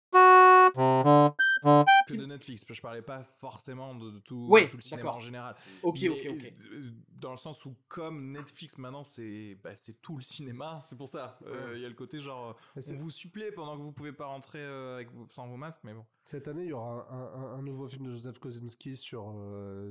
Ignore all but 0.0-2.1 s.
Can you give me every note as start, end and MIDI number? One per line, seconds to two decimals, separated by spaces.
0.14 0.67 66
0.77 1.01 48
1.04 1.27 50
1.39 1.56 91
1.65 1.81 50
1.87 2.00 79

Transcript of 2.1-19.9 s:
films- de Netflix, je parlais pas forcément de, de tout, tout le cinéma en général. Ok, Mais, ok, ok. euh, Dans le sens où, comme Netflix maintenant, c'est bah, c'est tout le cinéma, c'est pour ça. Euh, Il y a le côté genre, on vous supplée pendant que vous pouvez pas rentrer euh, avec vous, sans vos masques, mais bon. Cette année, il y aura un, un- un nouveau film de Joseph Kosinski sur, euh,